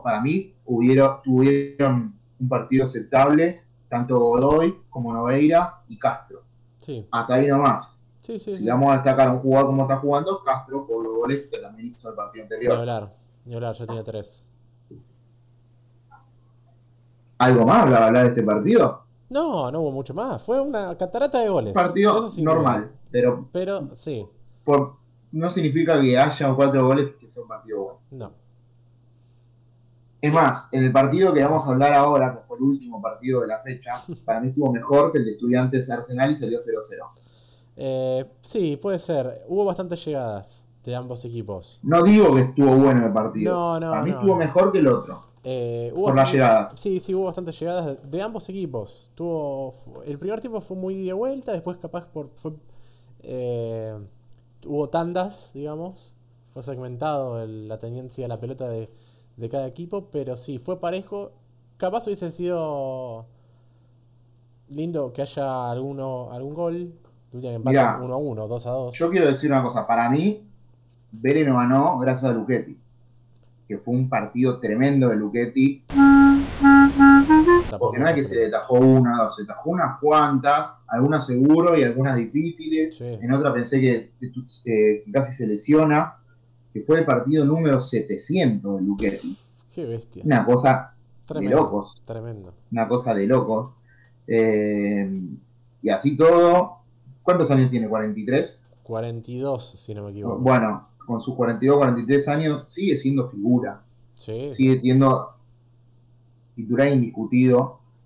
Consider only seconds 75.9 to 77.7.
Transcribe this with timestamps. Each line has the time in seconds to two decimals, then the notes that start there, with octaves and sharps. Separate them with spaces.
75.94 C#4
76.62 C#4
76.96 C#4
77.29 D#4
77.46 F4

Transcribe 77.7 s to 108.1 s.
porque no es que se le tajó una o dos, se tajó unas cuantas, algunas seguro y algunas difíciles. En otra pensé que casi se lesiona. Que fue el partido número 700 de Luchetti. Qué bestia. Una cosa de locos. Tremendo. Una cosa de locos. Eh, y así todo. ¿Cuántos años tiene? ¿43? 42, si no me equivoco. Bueno, con sus 42, 43 años sigue siendo figura. Sí. Sigue siendo titular indiscutido.